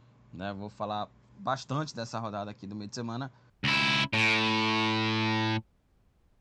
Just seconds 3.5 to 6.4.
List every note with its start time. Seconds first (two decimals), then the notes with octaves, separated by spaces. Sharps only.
3.64 C#2 E4
4.13 A2